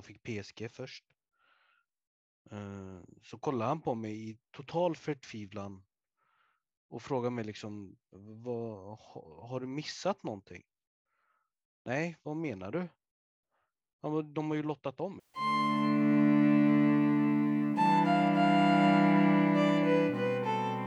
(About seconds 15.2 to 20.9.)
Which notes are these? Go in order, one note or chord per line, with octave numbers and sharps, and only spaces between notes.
D3 A3 D4 C6
E3 G3 D4 A5
F5
F5
D5
B4
B2 G3 C4 B4
A4